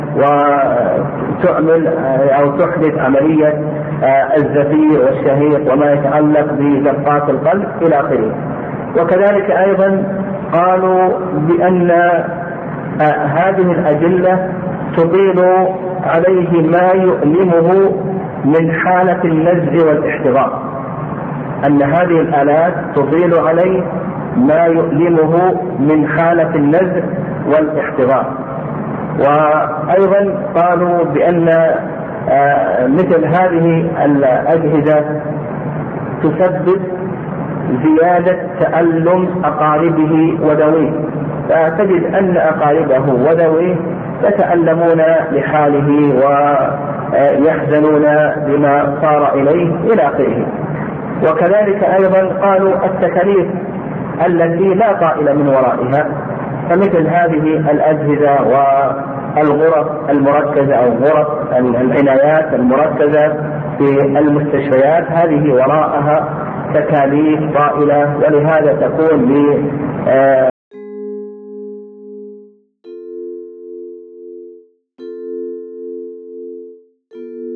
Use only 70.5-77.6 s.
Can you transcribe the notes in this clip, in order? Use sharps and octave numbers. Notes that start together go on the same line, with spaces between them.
G#3 C4 G#4
C4 F4 A4
C4 F4 A4
B3 F4 A4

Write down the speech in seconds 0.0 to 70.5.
وتعمل أو تحدث عملية الزفير والشهيق وما يتعلق بدقات القلب إلى آخره. وكذلك أيضا قالوا بأن هذه الأدلة تطيل عليه ما يؤلمه من حالة النزع والاحتضار. أن هذه الآلات تطيل عليه ما يؤلمه من حالة النزع والاحتضار. وأيضا قالوا بأن آه، مثل هذه الأجهزة تسبب زيادة تألم أقاربه وذويه. فتجد أن أقاربه وذويه يتألمون لحاله ويحزنون بما صار إليه إلى آخره. وكذلك أيضا قالوا التكاليف التي لا طائل من ورائها فمثل هذه الأجهزة والغرف المركزة أو غرف العنايات المركزة في المستشفيات. هذه وراءها تكاليف طائلة ولهذا تكون